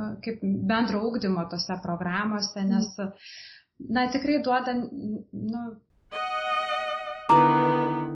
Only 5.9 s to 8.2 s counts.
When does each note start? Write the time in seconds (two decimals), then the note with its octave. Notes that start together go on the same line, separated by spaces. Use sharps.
6.13 D#5 F#5
7.29 D3 D#3 B3 E4 B4 A#5 D6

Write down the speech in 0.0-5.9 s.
kaip bendro ūkdymo tose programuose, nes na, tikrai duoda nu,